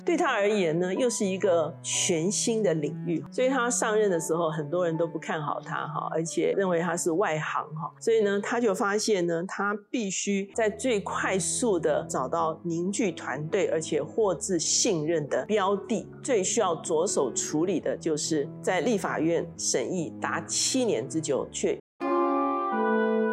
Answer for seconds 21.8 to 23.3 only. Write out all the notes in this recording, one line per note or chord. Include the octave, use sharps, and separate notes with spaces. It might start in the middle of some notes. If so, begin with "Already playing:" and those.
C#4 F4 G4
A3 B4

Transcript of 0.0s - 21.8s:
对他而言呢，又是一个全新的领域，所以他上任的时候，很多人都不看好他哈，而且认为他是外行哈。所以呢，他就发现呢，他必须在最快速的找到凝聚团队而且获致信任的标的。最最需要着手处理的就是在立法院审议达七年之久却。